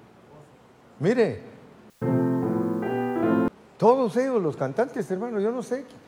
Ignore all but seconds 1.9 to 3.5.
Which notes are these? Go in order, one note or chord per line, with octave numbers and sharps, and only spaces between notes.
C3 F3 A3 C4
A2 F3 B3
B2 B3 G4
E4
A2 F3 A3 C4 F4